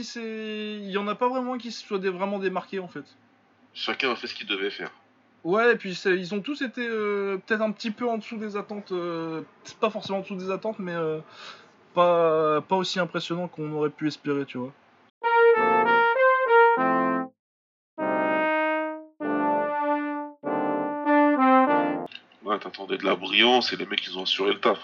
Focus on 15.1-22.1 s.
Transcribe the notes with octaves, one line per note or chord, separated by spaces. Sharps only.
A#4
D2 C3 F3 A#3 A4
A#4
C5
A#4
A2 F3 A3 C4
D2 C3 G3 C4 D#4
G2 D3 F3 A3 D4
D#2 D3 G3 C4 D4
D4
C4
F2 D#3 A#3 D4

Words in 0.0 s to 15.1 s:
s'est. Il y en a pas vraiment un qui se soit dé- vraiment démarqué en fait. Chacun a fait ce qu'il devait faire. Ouais, et puis ils ont tous été euh, peut-être un petit peu en dessous des attentes. euh, pas forcément en dessous des attentes, mais euh, pas, pas aussi impressionnant qu'on aurait pu espérer, tu vois.